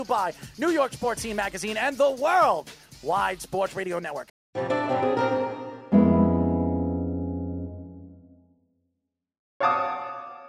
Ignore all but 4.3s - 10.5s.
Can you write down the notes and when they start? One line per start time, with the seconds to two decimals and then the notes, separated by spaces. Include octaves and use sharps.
4.55 F2 A2 C3 F3 G3
4.70 D4 A4 D5 E5
4.89 G2 D3 F#3 G3 C4
5.02 G#4
5.17 C4 D4 A#4
5.32 G#2
5.92 F2 G#3 B3 C#4 E4 A#4
9.60 C#5 F5 F#5 A5 D6 D#6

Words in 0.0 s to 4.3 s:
by New York Sports Scene Magazine and the World Wide Sports Radio Network.